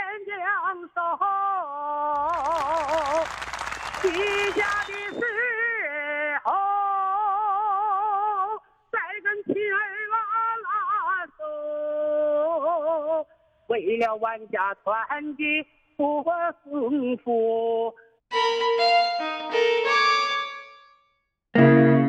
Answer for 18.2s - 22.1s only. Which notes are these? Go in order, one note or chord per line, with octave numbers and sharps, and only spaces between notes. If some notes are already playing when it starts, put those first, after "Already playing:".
A#4 B5
F5
D#4
A4 A#4
C#5 D6
C#3 A#3 E4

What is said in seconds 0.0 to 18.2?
疆守。离家的时候，再跟妻儿拉拉手，为了万家团聚多幸福，